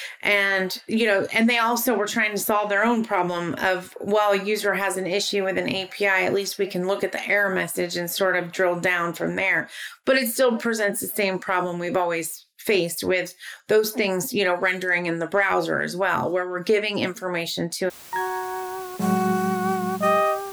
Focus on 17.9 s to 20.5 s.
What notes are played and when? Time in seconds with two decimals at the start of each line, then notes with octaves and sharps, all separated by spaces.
18.13 F#4 A#5 G#6
18.99 A2 F#3 G#3 F#4
20.02 G4 D#5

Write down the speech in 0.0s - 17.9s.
And, you know, and they also were trying to solve their own problem of, well, a user has an issue with an API, at least we can look at the error message and sort of drill down from there. But it still presents the same problem we've always faced with those things, you know, rendering in the browser as well, where we're giving information to